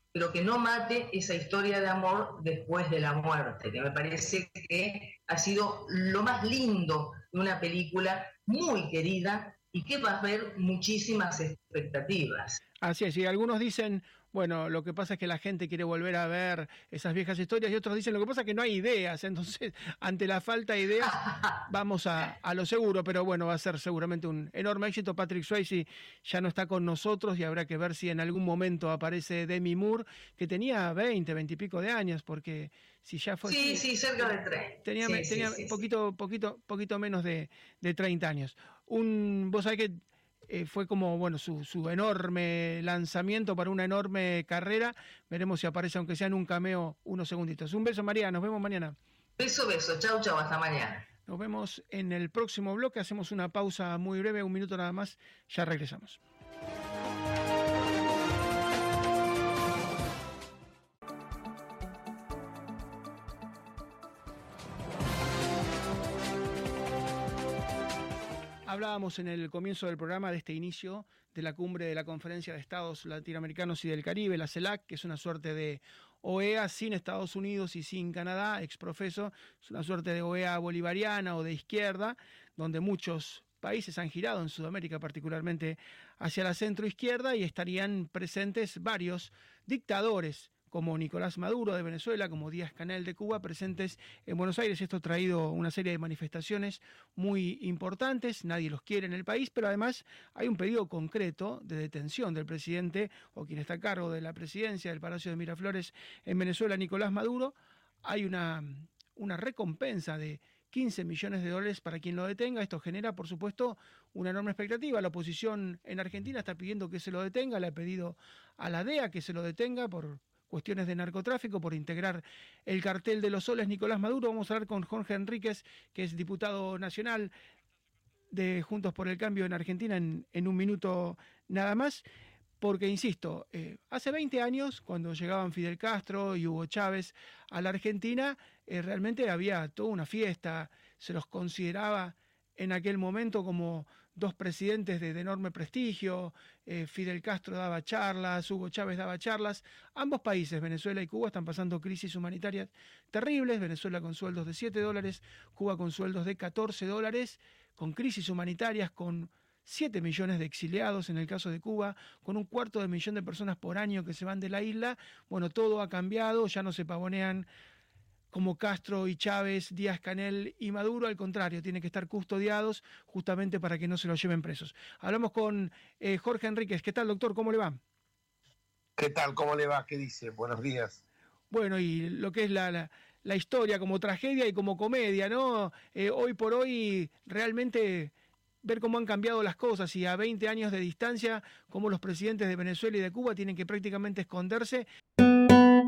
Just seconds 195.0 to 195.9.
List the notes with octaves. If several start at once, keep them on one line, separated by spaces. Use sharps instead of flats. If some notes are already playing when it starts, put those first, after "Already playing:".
B3
B3